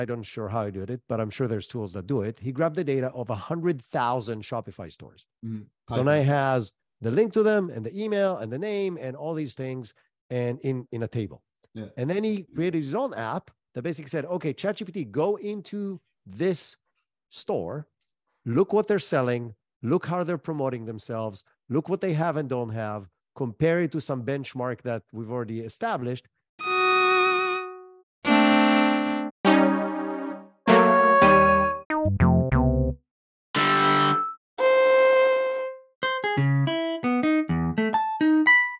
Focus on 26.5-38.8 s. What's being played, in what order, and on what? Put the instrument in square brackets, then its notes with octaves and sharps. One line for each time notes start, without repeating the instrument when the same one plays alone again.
[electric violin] F#4 D#6
[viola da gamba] A3 C4 D4
[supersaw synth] G3 C#4 D#4
[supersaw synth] F#3 A3 A#3 [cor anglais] C#5
[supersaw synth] D#2 G3 D#7
[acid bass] D#4
[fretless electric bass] G2
[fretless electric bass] F2 F3 A3 [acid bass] C3
[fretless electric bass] C#2 B3 [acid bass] C3
[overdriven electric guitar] D3 G3 [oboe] E6
[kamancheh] C5
[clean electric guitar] C5
G#4
C#3
E4
B3
D#4
E2
A3
A5
D#4
B5